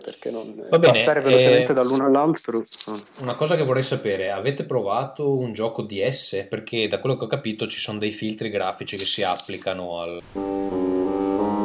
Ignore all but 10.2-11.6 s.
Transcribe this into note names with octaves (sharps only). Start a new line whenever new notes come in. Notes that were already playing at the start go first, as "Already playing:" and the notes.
G2
F#2
G2
G#2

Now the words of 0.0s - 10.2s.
perché non, bene, passare velocemente eh, dall'uno all'altro. Una cosa che vorrei sapere, avete provato un gioco DS? Perché da quello che ho capito ci sono dei filtri grafici che si applicano al-